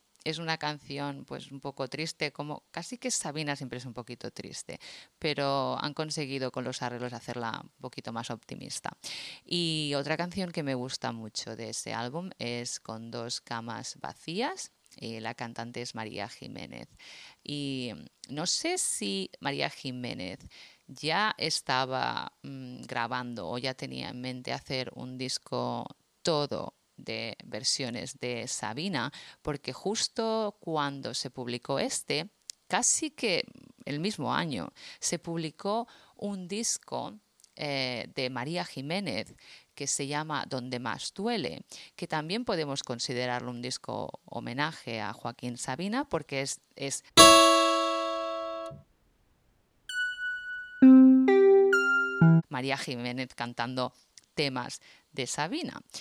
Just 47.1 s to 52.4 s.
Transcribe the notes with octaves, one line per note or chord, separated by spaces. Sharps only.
E4 C#5
F#6
C4
G4
F6
E3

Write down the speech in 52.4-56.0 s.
María Jiménez cantando temas de Sabina.